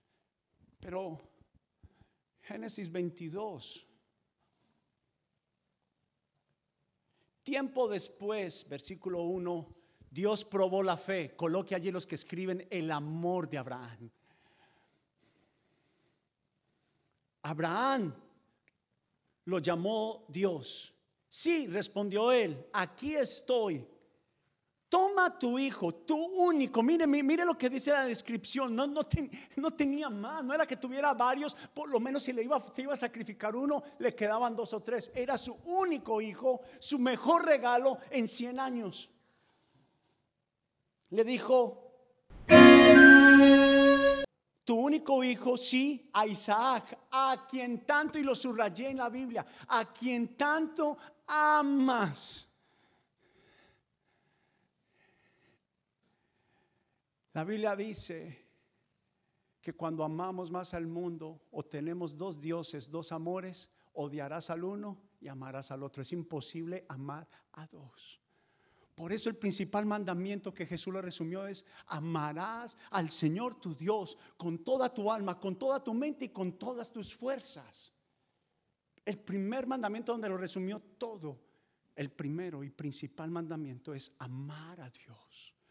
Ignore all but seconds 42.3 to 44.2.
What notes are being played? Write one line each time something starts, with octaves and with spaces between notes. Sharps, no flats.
B3 C#4 F4 D#5
C#4 G6
C#5